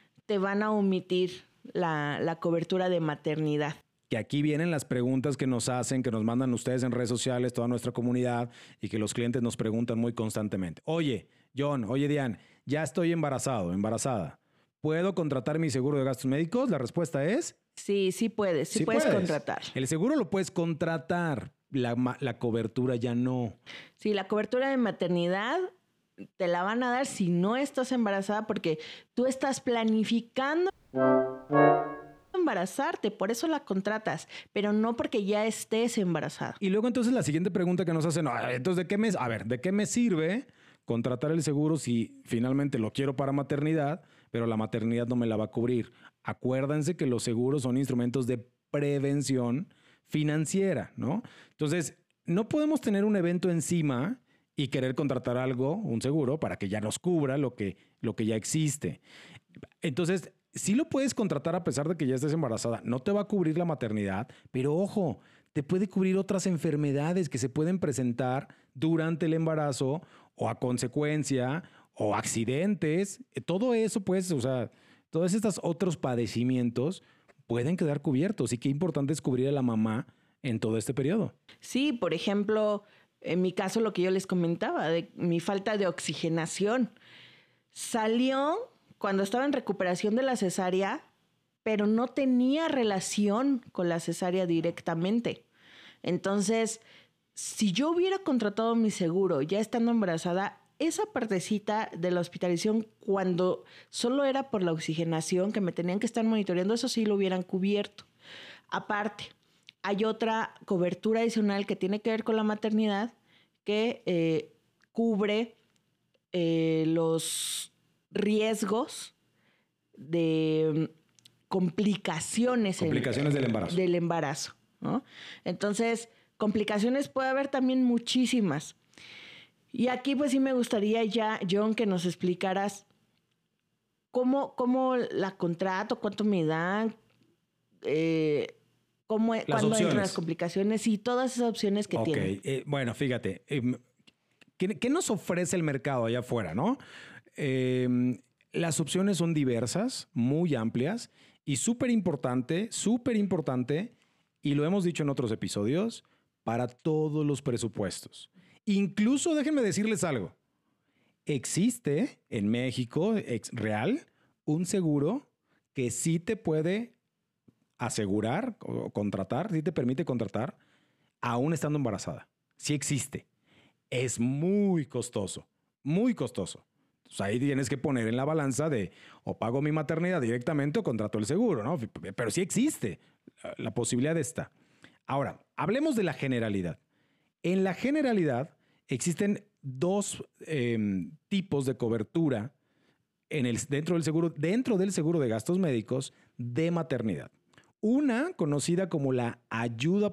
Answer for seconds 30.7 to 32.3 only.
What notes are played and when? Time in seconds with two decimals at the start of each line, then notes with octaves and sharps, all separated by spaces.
30.95 C3 D4 G4 C5 E5 G5
31.51 D3 D#4 F#4 A#4 C#5 F5